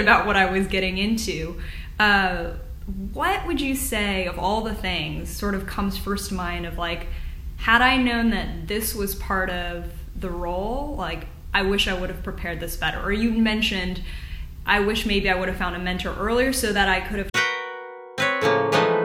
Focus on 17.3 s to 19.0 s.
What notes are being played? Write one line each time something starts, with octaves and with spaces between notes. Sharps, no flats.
F#4 A#4 B4 F#5 G5
C4 B4 C#5
A2 C#3 F3 A#3
E3 F3 G#3 A3 B3 D#4